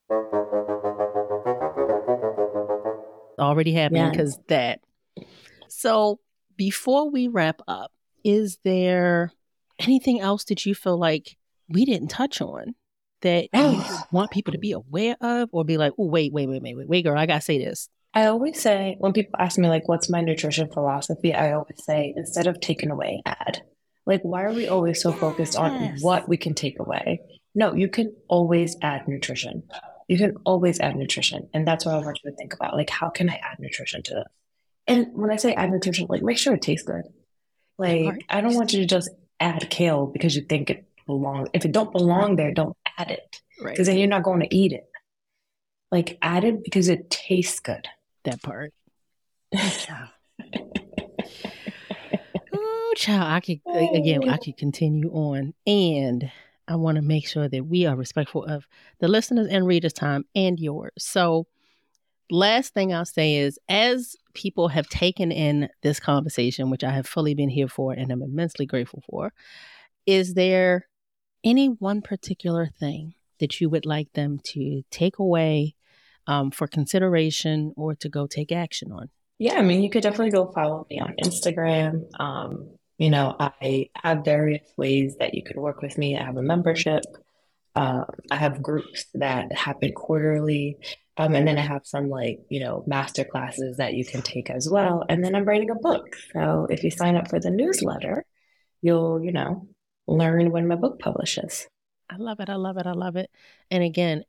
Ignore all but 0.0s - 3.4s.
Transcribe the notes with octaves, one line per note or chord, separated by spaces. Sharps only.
A2
G#2
G#2
G#2
G#2
G#2
G#2
G#2
B2
D#2 D#3
C#2 C#3
A2
G#2
B2
A2
G#2
G#2
G#2
A2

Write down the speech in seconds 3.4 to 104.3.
already happening because yeah. that. So before we wrap up, is there anything else that you feel like we didn't touch on that you oh. want people to be aware of, or be like, oh wait, wait, wait, wait, wait, wait, girl, I gotta say this. I always say when people ask me like what's my nutrition philosophy, I always say instead of taking away, add. Like why are we always so focused on what we can take away? No, you can always add nutrition. You can always add nutrition. And that's what I want you to think about. Like how can I add nutrition to this? And when I say add nutrition, like make sure it tastes good. Like I don't want you to just add kale because you think it belongs. If it don't belong there, don't add it. Right. Because then you're not going to eat it. Like add it because it tastes good. That part. Child. oh, child. I could again. I could continue on, and I want to make sure that we are respectful of the listeners and readers' time and yours. So, last thing I'll say is, as people have taken in this conversation, which I have fully been here for, and I'm immensely grateful for, is there any one particular thing that you would like them to take away um, for consideration or to go take action on? Yeah, I mean, you could definitely go follow me on Instagram. Um, you know, I have various ways that you can work with me. I have a membership. Um, I have groups that happen quarterly. Um, and then I have some like, you know, master classes that you can take as well. And then I'm writing a book. So if you sign up for the newsletter, you'll, you know, learn when my book publishes. I love it. I love it. I love it. And again,